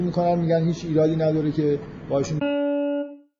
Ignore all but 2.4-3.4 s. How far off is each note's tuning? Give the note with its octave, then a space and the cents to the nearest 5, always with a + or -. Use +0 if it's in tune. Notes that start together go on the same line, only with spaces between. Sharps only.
D4 -40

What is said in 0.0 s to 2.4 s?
می‌کنن میگن هیچ ایرادی نداره که باشون